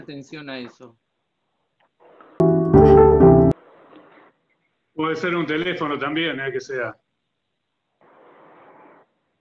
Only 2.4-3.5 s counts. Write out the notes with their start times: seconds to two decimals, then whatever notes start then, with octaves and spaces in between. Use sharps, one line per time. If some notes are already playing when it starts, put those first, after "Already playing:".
Already playing: E3 F#4 G4
2.73 D2 G4
2.81 A4
2.88 G4
2.97 A4
3.11 A4
3.20 C3 E3 G4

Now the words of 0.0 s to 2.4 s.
atención a eso.